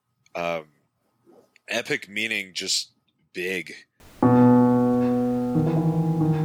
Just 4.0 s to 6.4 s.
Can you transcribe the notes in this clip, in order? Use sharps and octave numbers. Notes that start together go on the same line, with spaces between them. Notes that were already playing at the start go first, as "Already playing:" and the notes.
B2
D#3
E3
E3
D#3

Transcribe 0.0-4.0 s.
Um, epic meaning just big,